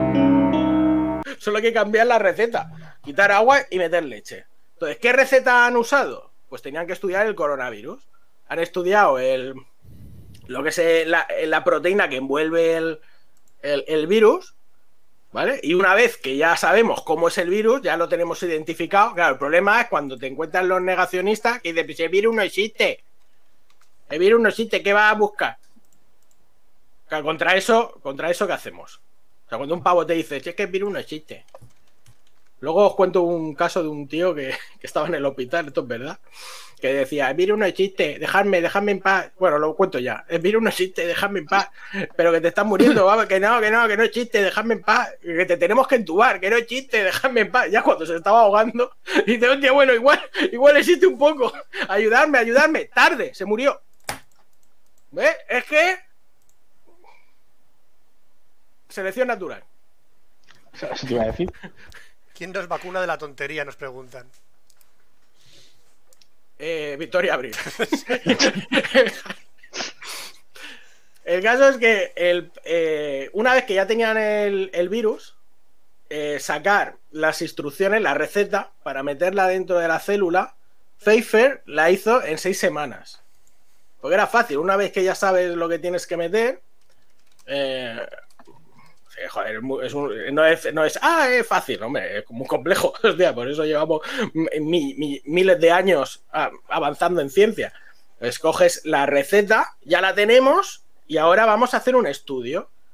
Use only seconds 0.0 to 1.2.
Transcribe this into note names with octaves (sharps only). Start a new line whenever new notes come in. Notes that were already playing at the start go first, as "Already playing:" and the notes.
Already playing: C2 C3 D#3
C#4
D#4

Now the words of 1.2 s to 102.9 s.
solo hay que cambiar la receta. Quitar agua y meter leche. Entonces, ¿qué receta han usado? Pues tenían que estudiar el coronavirus. Han estudiado el lo que es la, la proteína que envuelve el, el- virus. ¿Vale? Y una vez que ya sabemos cómo es el virus, ya lo tenemos identificado. Claro, el problema es cuando te encuentran los negacionistas que dicen, pues el virus no existe. El virus no existe, ¿qué vas a buscar? Contra eso, contra eso, ¿qué hacemos? O sea, cuando un pavo te dice, si es que el virus no existe. Luego os cuento un caso de un tío que, que estaba en el hospital, esto es verdad, que decía, el virus no existe, dejadme, dejadme en paz. Bueno, lo cuento ya, el virus no existe, dejadme en paz, pero que te estás muriendo, que no, que no, que no existe, dejadme en paz, que te tenemos que entubar, que no existe, dejadme en paz. Ya cuando se estaba ahogando, dice, hostia, bueno, igual, igual existe un poco, ayudarme, ayudarme, tarde, se murió. ¿Ves? Es que... Selección natural. Eso te iba a decir. ¿Quién nos vacuna de la tontería? Nos preguntan. Eh, Victoria Abril. el caso es que el, eh, una vez que ya tenían el, virus, eh, sacar las instrucciones, la receta, para meterla dentro de la célula, Pfeiffer la hizo en seis semanas. Porque era fácil, una vez que ya sabes lo que tienes que meter, eh, un- no, es, no es, ah, es fácil, hombre, es muy complejo. Por eso llevamos mi- mi- miles de años avanzando en ciencia. Escoges la receta, ya la tenemos, y ahora vamos a hacer un estudio.